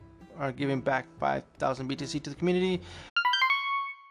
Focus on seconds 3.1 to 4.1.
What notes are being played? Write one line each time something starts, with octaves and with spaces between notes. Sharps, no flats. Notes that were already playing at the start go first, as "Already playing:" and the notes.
F6
B5
G6
C6
C#6